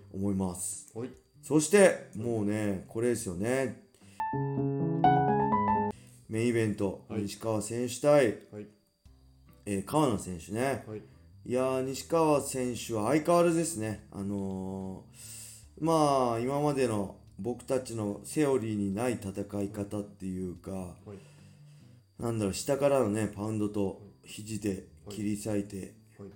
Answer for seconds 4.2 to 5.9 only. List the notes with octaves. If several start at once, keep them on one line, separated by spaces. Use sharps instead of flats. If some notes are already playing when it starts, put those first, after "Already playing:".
Already playing: A5
C#3
C#3
E3
C#3 F#5
F#5
G#3 G#5
A5
G#2 B5
A5
G#3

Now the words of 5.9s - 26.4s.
メインイベント、はい。西川選手対、はい。えー川名選手ね。はいいやー、西川選手は相変わらずですね。あのーまあ、今までの僕たちのセオリーにない戦い方っていうか、はい。なんだろう、下からのね、パウンドと肘で切り裂いて、はい。